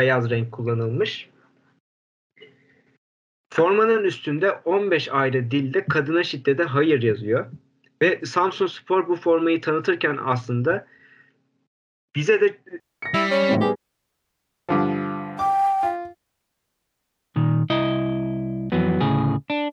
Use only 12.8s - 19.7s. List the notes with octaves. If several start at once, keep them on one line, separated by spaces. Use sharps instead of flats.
A#6 C#7
G3 E4
C#4
G#1 A2 C4
G3 B3 G4 G#4
G2 D3 F3
G5 D6
F4
A#2 D#3
C2 E4 D#5
F2 E3 F#3 B3
D2 A2 C#3 G#4
D4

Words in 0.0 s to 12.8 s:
beyaz renk kullanılmış. Formanın üstünde 15 ayrı dilde kadına şiddete hayır yazıyor. Ve Samsun Spor bu formayı tanıtırken aslında bize de